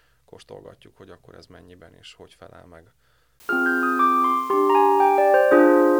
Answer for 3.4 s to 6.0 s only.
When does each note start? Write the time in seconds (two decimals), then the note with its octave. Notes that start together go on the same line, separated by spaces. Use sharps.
3.49 C4 F4 G#4 F6
3.66 G6
3.83 D#6
3.99 D6
4.24 C6
4.50 D4 G4 C6
4.70 A#5
4.75 G#5
5.00 G5
5.18 D5
5.34 C5
5.51 D4 F4 G#4 C5